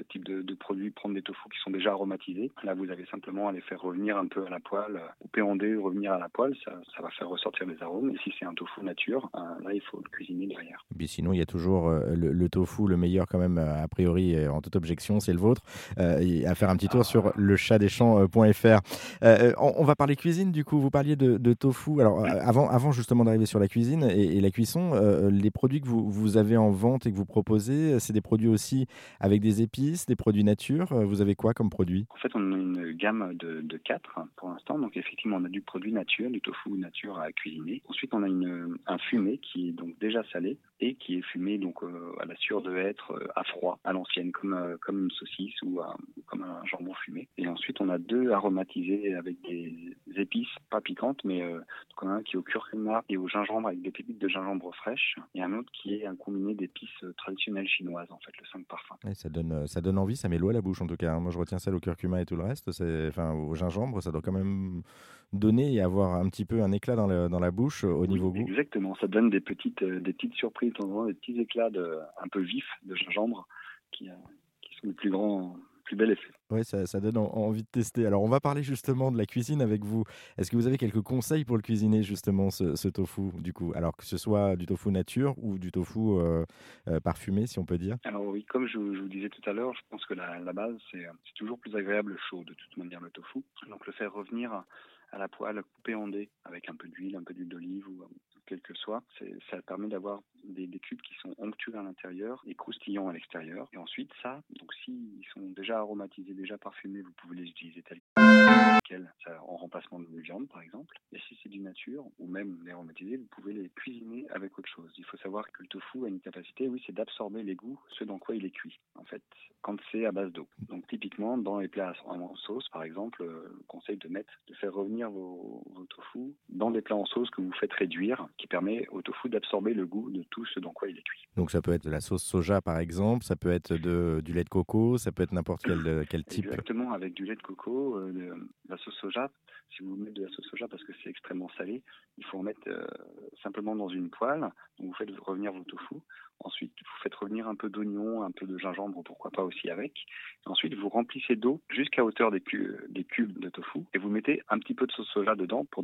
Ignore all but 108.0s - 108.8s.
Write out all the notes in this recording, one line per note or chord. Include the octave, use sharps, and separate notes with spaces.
A3 C5
A#3 A4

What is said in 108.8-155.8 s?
quels, ça, en remplacement de viande par exemple. Et si c'est du nature ou même les aromatisés, vous pouvez les cuisiner avec autre chose. Il faut savoir que le tofu a une capacité, oui, c'est d'absorber les goûts, ce dans quoi il est cuit, en fait, quand c'est à base d'eau. Donc typiquement, dans les plats en sauce, par exemple, euh, conseille de mettre, de faire revenir vos, vos tofu dans des plats en sauce que vous faites réduire, qui permet au tofu d'absorber le goût de tout ce dans quoi il est cuit. Donc ça peut être de la sauce soja par exemple, ça peut être du lait de coco, ça peut être n'importe quel, quel type. Exactement, avec du lait de coco, euh, la sauce soja, si vous mettez de la sauce soja parce que c'est extrêmement salé, il faut en mettre euh, simplement dans une poêle, donc vous faites revenir vos tofu. Ensuite, vous faites revenir un peu d'oignon, un peu de gingembre, pourquoi pas aussi avec. ensuite, vous remplissez d'eau jusqu'à hauteur des, des, cubes de tofu et vous mettez un petit peu de sauce soja dedans pour